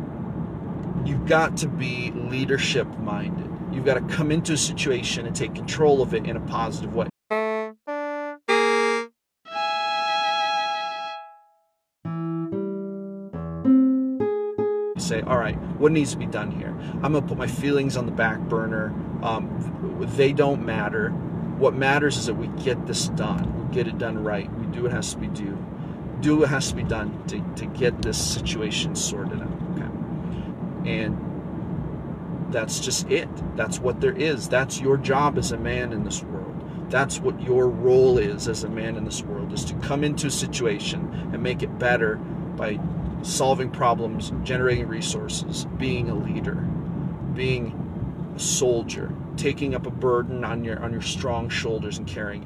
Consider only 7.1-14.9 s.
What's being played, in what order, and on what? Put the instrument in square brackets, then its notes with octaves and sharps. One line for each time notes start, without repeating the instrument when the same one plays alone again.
[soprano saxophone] A3
D4
[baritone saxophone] A#3 [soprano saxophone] G#4
[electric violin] E5 G#5
[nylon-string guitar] E3
G3
E2
C4
G#4
G#4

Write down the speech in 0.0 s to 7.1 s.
You've got to be leadership minded. You've got to come into a situation and take control of it in a positive way.